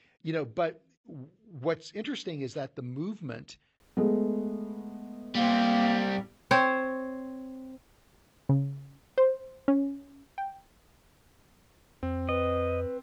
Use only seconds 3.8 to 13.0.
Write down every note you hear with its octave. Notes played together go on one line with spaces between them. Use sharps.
G#3 A3 B3
G3 A#3 C4
C4 C5 C#5
C#3
C5
C#4
G5
F2 C4
B4 D#5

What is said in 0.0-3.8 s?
you know. But what's interesting is that the movement